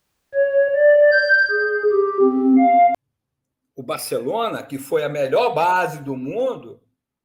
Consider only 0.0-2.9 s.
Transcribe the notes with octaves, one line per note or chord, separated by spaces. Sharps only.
C#5
D5
G6
G#4
G4
C4
F5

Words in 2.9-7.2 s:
O Barcelona, que foi a melhor base do mundo